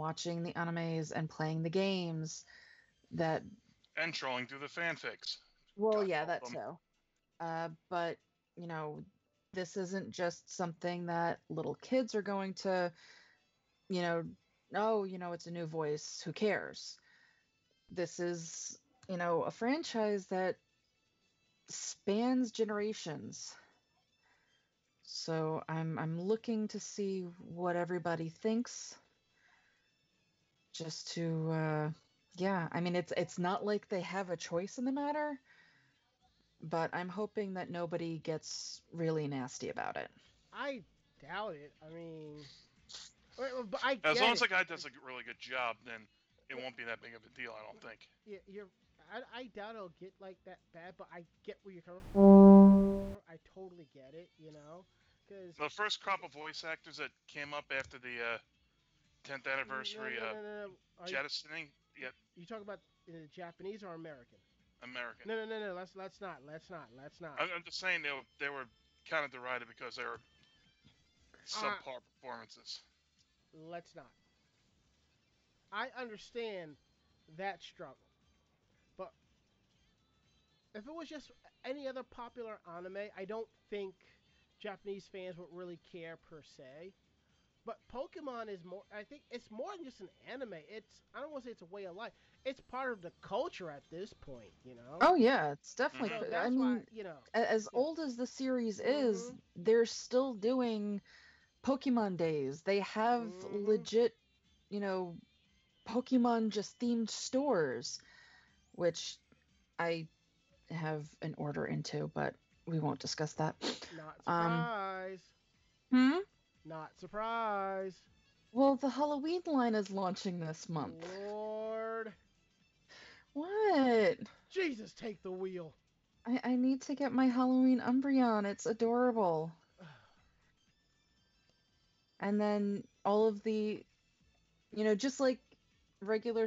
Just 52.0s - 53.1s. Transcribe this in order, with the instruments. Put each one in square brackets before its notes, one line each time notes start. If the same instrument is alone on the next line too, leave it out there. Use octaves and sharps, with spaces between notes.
[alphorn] G3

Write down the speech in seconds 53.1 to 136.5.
from. I totally get it. You know, because The first crop of voice actors that came up after the uh, 10th anniversary No, no, uh, no, no, no. Are you, jettisoning, yeah, you talking about uh, Japanese or American? American. No, no, no, no. Let's let's not. Let's not. Let's not. I'm, I'm just saying they were they were kind of derided because they were subpar performances. Let's not. I understand that struggle. But if it was just any other popular anime, I don't think Japanese fans would really care per se. But Pokemon is more I think it's more than just an anime. It's I don't want to say it's a way of life. It's part of the culture at this point, you know. Oh yeah, it's definitely. so Mhm. I that's mean, why, you know. as Yeah. old as the series is, Mhm. they're still doing Pokemon days. They have Mhm. legit, you know, Pokemon just themed stores, which I have an order into, but we won't discuss that. Not Um. Hmm? Not surprised. Well, the Halloween line is launching this month. Lord. What? Jesus, take the wheel. I, I need to get my Halloween Umbreon. It's adorable. And then all of the, you know, just like regular